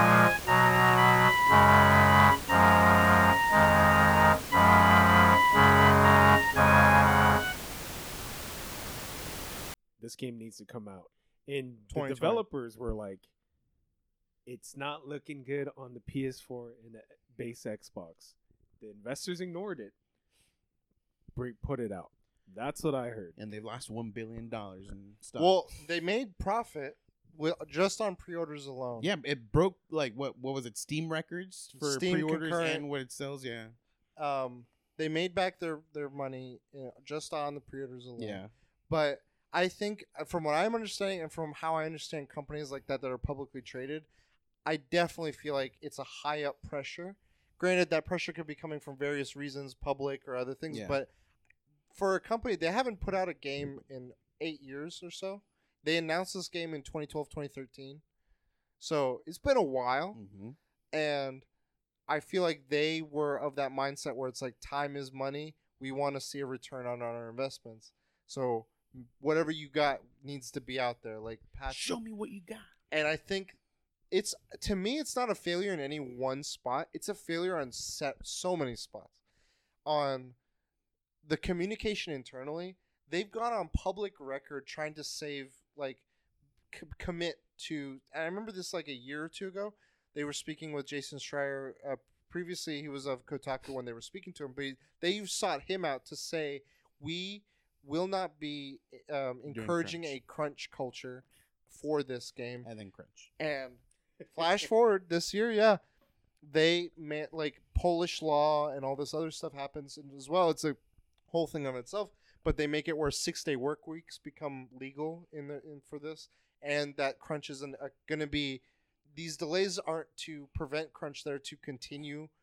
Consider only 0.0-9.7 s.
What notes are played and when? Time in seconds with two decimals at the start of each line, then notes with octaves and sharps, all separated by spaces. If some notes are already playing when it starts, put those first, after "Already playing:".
Already playing: A#2 F3 G#3 G#5
0.46 B2 F#3 A#5
0.97 B5
1.48 F#2 C#3 G#3
2.49 F#2 F3 G#3 A#5
3.51 F2 D#3 G#3
4.51 F#2 F3 G#3 B5
5.53 F#2 C#3 G#3
6.04 A#5
6.55 F2 C#3 G#3 G#5
7.06 F#5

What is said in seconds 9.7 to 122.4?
"This game needs to come out," and the 2020. developers were like, "It's not looking good on the PS4 and the base Xbox." The investors ignored it. Br- Put it out. That's what I heard. and they've lost one billion dollars in stuff. Well, they made profit with, just on pre-orders alone. yeah, it broke like what what was it? Steam records for Steam pre-orders concurrent. and what it sells. Yeah, Um, they made back their their money you know, just on the pre-orders alone. yeah. But I think, uh, from what I'm understanding and from how I understand companies like that that are publicly traded, I definitely feel like it's a high up pressure. Granted, that pressure could be coming from various reasons, public or other things, Yeah. but for a company, they haven't put out a game in eight years or so. They announced this game in 2012, 2013. So it's been a while Mm-hmm. and I feel like they were of that mindset where it's like time is money. We want to see a return on our investments. So whatever you got needs to be out there. Like. Show me what you got. And I think it's to me, it's not a failure in any one spot. It's a failure on set so many spots. On the communication internally, they've gone on public record trying to save like c- commit to. And I remember this like a year or two ago. They were speaking with Jason Schreier. Uh, previously, he was of Kotaku when they were speaking to him, but he, they sought him out to say we will not be um, encouraging crunch. a crunch culture for this game. And then crunch. And flash forward this year, yeah, they man, like Polish law and all this other stuff happens as well. It's a whole thing of itself, but they make it where six day work weeks become legal in the in for this, and that crunch isn't uh, going to be. These delays aren't to prevent crunch; they're to continue